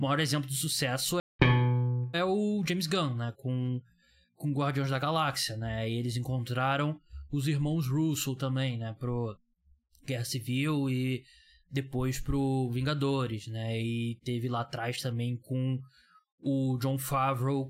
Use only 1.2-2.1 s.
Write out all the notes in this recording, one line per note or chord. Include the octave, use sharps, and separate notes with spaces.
B2